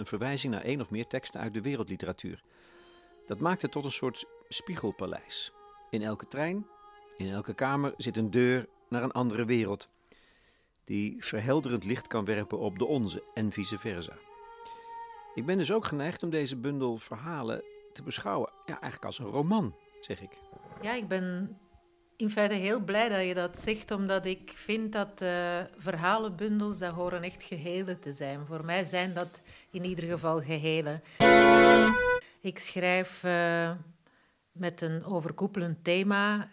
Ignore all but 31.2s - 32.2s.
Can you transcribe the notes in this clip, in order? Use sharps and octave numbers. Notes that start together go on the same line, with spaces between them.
C#3 A3 F4 B4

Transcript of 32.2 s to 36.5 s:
Ik schrijf uh, met een overkoepelend thema